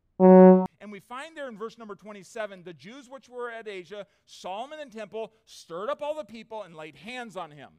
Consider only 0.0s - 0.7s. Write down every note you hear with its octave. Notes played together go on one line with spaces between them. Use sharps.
F#3